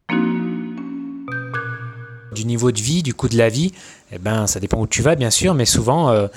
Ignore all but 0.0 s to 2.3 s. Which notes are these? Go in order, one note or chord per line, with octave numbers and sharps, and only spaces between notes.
F3 A#3 C4 D4 D#4 F#4
C#4
B2 G6
A#2 F#6 G#6